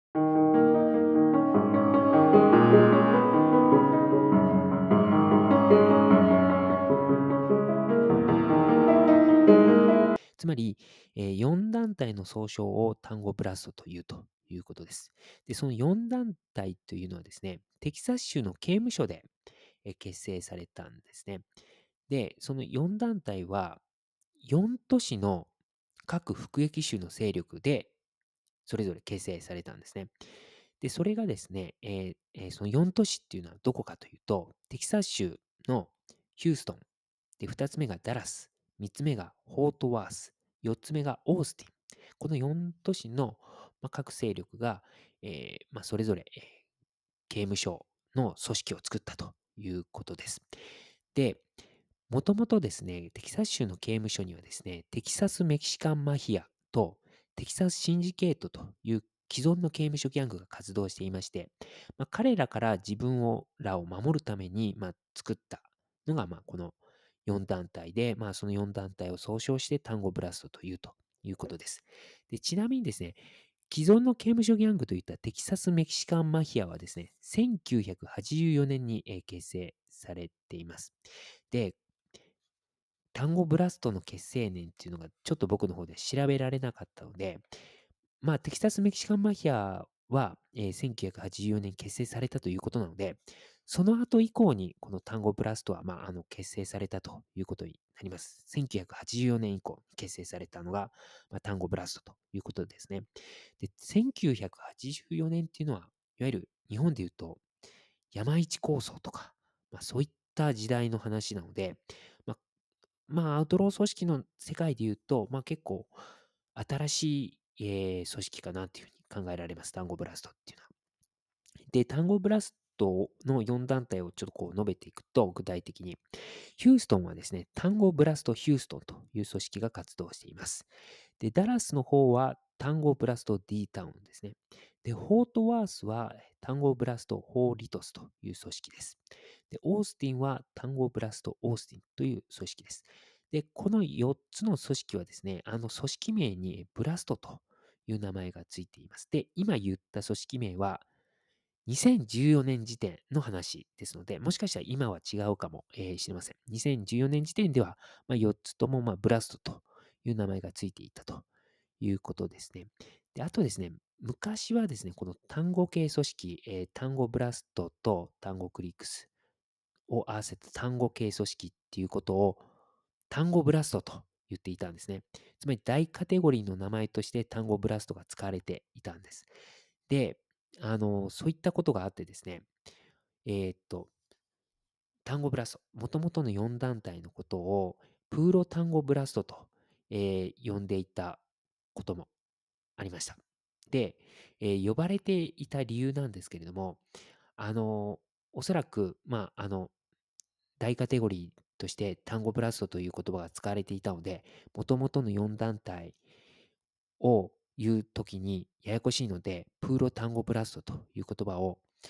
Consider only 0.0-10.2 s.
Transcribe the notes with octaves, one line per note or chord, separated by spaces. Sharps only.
D#3
D#3
A#3
D#4
A#3
D#3
C#4
G#2
C#4
C#4
D#3
G#3
A#2
G#3
C#4
B3
D#3
B3
C#3
D#4
C#3
F#2
F#2
F#2
G#2
D#3
G#2
C#4
G#3
C#4
F#2
C#4
C#4
C#4
C#3
C#3
C#4
G#3
E4
A#3
E2
E2
D#3
A#3
E4
D#4
D#4
G#3
A#3
E4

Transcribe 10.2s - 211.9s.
つまり、えー4団体の総称を単語ブラストというということです。で、その4団体というのはですね、テキサス州の刑務所で えー結成されたんですね。で、その4団体は、4都市の 各服役州の勢力で、それぞれ結成されたんですね。で、それがですね、えーえーその4都市っていうのはどこかというと、テキサス州の ヒューストン、で、2つ目がダラス、3つ目がホートワース、4つ目がオースティン。この4都市の、各勢力が、えーまあ、それぞれ、刑務所の組織を作ったということです。で、もともとですね、テキサス州の刑務所にはですね、テキサスメキシカンマフィアとテキサスシンジケートという既存の刑務所ギャングが活動していまして、まあ、彼らから自分をらを守るために、まあ、作ったのが、まあ、この 4団体で、まあ、その4団体を総称して単語ブラストというということです。でちなみにですね、既存の刑務所ギャングといったテキサスメキシカンマフィアはですね、1984年に結成されています。で、単語ブラストの結成年っていうのがちょっと僕の方で調べられなかったので、まあ、テキサスメキシカンマフィアは、えー1984年結成されたということなので、その後以降にこの単語ブラストは、まあ、あの結成されたということになります。1984年以降結成されたのが、まあ、単語ブラストということですね。で、1984年っていうのは、いわゆる日本で言うと 山一構想とか、まあ、そういった時代の話なので、まあ、まあ、アウトロー組織の世界で言うと、まあ結構新しい、えー組織かなっていうふうに考えられます。単語ブラストっていうのは。で、単語ブラストの4団体をちょっとこう述べていくと、具体的に。ヒューストンはですね、単語ブラストヒューストンという組織が活動しています。で、ダラスの方は単語ブラスト D タウンですね。で、ホートワースは単語ブラストホーリトスという組織です。で、オースティンは単語ブラストオースティンという組織です。で、この4つの組織はですね、あの組織名にブラストと いう名前がついています。で、今言った組織名は 2014年時点の話ですので、もしかしたら今は違うかもえーしれません。2014年時点では、まあ、4つともまあブラストと いう名前がついていたということですね。で、あとですね、昔はですね、この単語系組織、えー単語ブラストと単語クリックスを合わせた単語系組織っていうことを単語ブラストと言っていたんですね。つまり大カテゴリーの名前として単語ブラストが使われていたんです。で、あの、そういったことがあってですね、えー、っと、Tango Blast、もともとの4団体のことを Puro Tango Blast と、えー、呼んでいたこともありました。で、えー、呼ばれていた理由なんですけれども、あの、おそらく、まあ、あの、大カテゴリーとして Tango Blast という言葉が使われていたので、もともとの4団体 を言うときにややこしいので、 Puro Tango Blast という言葉を、